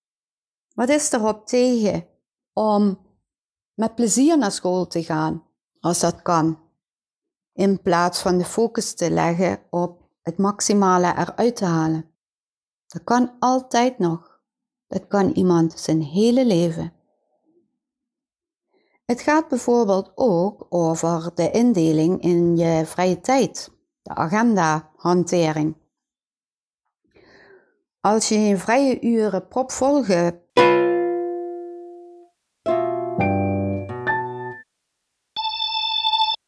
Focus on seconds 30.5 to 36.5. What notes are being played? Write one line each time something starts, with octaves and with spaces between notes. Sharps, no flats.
F4 B4
B2 F4 E5
G2 G5 D7
B2
A5 A6
A5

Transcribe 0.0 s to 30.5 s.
Wat is erop tegen om met plezier naar school te gaan, als dat kan, in plaats van de focus te leggen op het maximale eruit te halen. Dat kan altijd nog. Dat kan iemand zijn hele leven. Het gaat bijvoorbeeld ook over de indeling in je vrije tijd, de agenda-hantering. Als je in vrije uren propvol